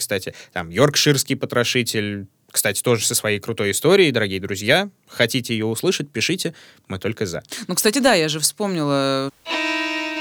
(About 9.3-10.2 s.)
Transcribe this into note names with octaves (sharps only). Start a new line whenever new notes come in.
D#4 E4